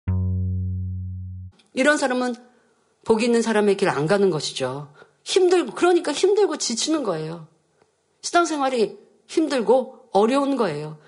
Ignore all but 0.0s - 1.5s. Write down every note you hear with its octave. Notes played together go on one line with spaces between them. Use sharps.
F#2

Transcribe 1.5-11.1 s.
이런 사람은 복 있는 사람의 길 안 가는 것이죠. 힘들고, 그러니까 힘들고 지치는 거예요. 신앙생활이 힘들고 어려운 거예요.